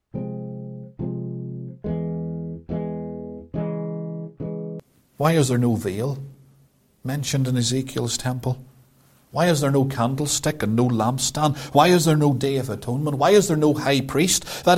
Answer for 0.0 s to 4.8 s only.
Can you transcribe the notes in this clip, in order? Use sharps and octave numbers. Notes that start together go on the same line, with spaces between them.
C3 F3 G#3 C4
C3 F3 G#3 C4
E2 E3 G#3
E2 E3 G#3
C#3 E3 G#3
C#3 E3 G#3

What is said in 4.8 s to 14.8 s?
Why is there no veil mentioned in Ezekiel's temple? Why is there no candlestick and no lampstand? Why is there no Day of Atonement? Why is there no high priest that